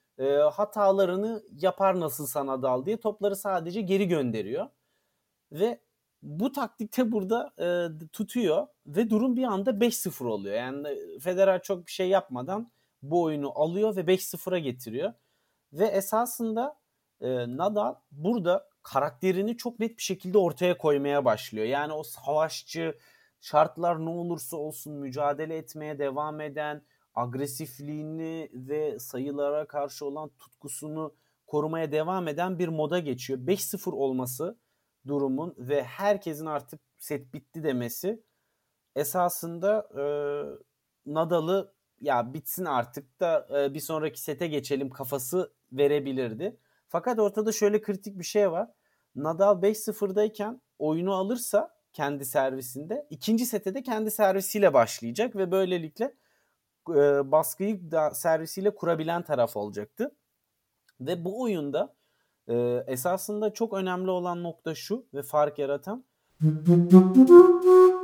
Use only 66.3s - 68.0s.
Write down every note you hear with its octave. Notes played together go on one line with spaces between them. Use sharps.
D#3
F3
F#3
C4
F4
F#4
F#4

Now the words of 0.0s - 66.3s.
E, hatalarını yapar nasılsa Nadal diye topları sadece geri gönderiyor. Ve bu taktikte burada e, tutuyor ve durum bir anda 5-0 oluyor. Yani Federer çok bir şey yapmadan bu oyunu alıyor ve 5-0'a getiriyor. Ve esasında e, Nadal burada karakterini çok net bir şekilde ortaya koymaya başlıyor. Yani o savaşçı, şartlar ne olursa olsun mücadele etmeye devam eden, agresifliğini ve sayılara karşı olan tutkusunu korumaya devam eden bir moda geçiyor. 5-0 olması durumun ve herkesin artık set bitti demesi esasında e, Nadal'ı ya bitsin artık da e, bir sonraki sete geçelim kafası verebilirdi. Fakat ortada şöyle kritik bir şey var. Nadal 5-0'dayken oyunu alırsa kendi servisinde ikinci sete de kendi servisiyle başlayacak ve böylelikle e, baskıyı da servisiyle kurabilen taraf olacaktı. Ve bu oyunda e, esasında çok önemli olan nokta şu ve fark yaratan